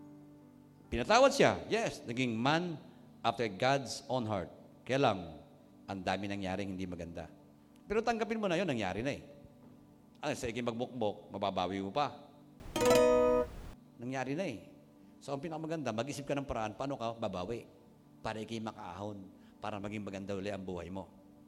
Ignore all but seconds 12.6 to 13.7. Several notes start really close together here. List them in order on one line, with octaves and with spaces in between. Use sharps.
D#4 B4 B3 E5 D#5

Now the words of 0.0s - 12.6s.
Pinatawad siya. Yes, naging man after God's own heart. Kaya lang, ang dami nangyaring hindi maganda. Pero tanggapin mo na yun, nangyari na eh. Ano, sa iking magbukbok, mababawi mo pa.